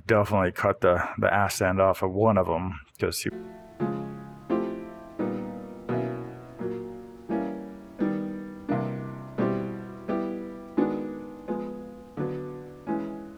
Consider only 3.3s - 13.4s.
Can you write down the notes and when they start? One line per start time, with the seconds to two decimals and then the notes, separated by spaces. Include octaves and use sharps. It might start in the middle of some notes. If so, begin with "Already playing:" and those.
Already playing: F3 A3 F#4
3.80 C#3 F3 G#3
4.50 F3 A3 C4 E4 G4
5.19 A#2 G3 B3 D#4
5.89 B2 F#3 A#3 C#4 E4
6.59 A#2 F#3 A#3
7.29 E3 G3 A#3 C#4 E4
7.99 D#3 G3 B3
8.69 C3 E3 G3 A#3 D4
9.38 B2 G3 C4 E4 G4
10.08 G3 B3 E4 G4
10.77 D#3 G#3 B3 D4 F#4
11.48 F3 G#3 B3
12.17 D3 F#3 B3
12.87 E3 G#3 C#4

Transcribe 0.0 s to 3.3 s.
definitely cut the the ass end off of one of them because he